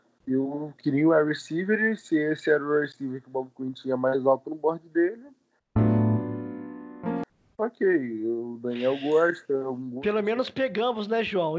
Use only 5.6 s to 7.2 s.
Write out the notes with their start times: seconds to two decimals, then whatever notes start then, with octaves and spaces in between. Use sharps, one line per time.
5.76 A2 F#3 B3 D4 F4
7.03 F3 A#3 C#4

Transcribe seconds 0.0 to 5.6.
eu queria o wide receiver e se esse era o receiver que o Bob Quinn tinha mais alto no board dele,